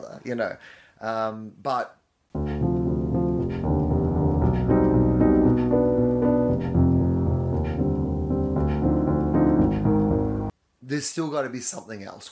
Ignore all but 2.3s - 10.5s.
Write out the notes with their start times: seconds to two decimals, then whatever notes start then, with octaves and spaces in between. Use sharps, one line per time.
2.35 D2
2.61 C3 F3
2.86 D2
3.12 C3 F3
3.39 F1
3.63 D#2 D3
3.90 F1
4.15 D#2 D3
4.41 B1
4.68 B2 G3 C4 D#4
4.94 B1
5.19 B2 G3 C4 D#4
5.45 B2
5.71 B3 D4
5.97 B2
6.22 B3 D4
6.49 F1
6.74 F2 C3
7.00 F1
7.26 F2 C3
7.52 D#2
7.78 D3 G3 C4
8.04 D#2
8.30 D3 G3 C4
8.56 D2
8.82 D3 F3 C4 D#4
9.07 D2
9.34 D3 F3 C4 D#4
9.59 G#1
9.85 G#2 D#3
10.10 G#1